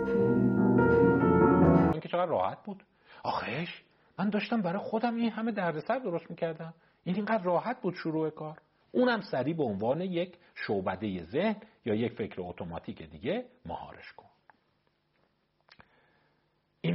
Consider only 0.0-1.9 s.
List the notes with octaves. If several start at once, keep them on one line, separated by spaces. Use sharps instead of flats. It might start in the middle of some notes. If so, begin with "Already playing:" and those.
Already playing: C2 A#4
B2 G3
C2
B2 G3
F2 A#4
C#3 F#3
F2 A4
C#3 F#3
E2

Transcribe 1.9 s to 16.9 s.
این که چقدر راحت بود. آخهش من داشتم برای خودم این همه دردسر درست می‌کردم. این اینقدر راحت بود شروع کار. اونم سریع به عنوان یک شعبده ذهن یا یک فکر اتوماتیک دیگه مهارش کن. این